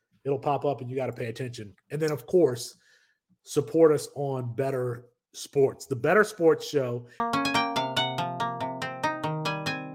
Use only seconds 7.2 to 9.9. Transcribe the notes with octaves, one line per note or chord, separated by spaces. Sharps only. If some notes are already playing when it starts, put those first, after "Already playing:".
Already playing: A#3
C#4
G#5
A#3 G5
C3 F5
C3 F#5
F3
A#3
C3
C4
D#4
D#3
G3 G#5
C4 G#5